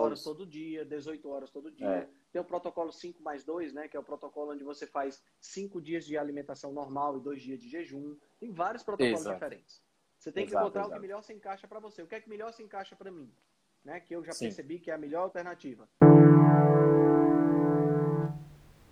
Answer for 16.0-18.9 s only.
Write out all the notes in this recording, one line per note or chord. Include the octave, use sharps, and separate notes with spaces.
D3 E3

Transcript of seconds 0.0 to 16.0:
horas todo dia, 18 horas todo dia. É. Tem o protocolo 5 mais 2, né? Que é o protocolo onde você faz 5 dias de alimentação normal e 2 dias de jejum. Tem vários protocolos exato. diferentes. Você tem que exato, encontrar exato. o que melhor se encaixa para você. O que é que melhor se encaixa para mim? Né? Que eu já Sim. percebi que é a melhor alternativa.